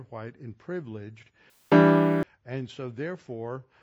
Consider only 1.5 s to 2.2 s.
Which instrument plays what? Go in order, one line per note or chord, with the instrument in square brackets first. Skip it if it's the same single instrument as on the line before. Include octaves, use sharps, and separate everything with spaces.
[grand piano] E3 G3 D4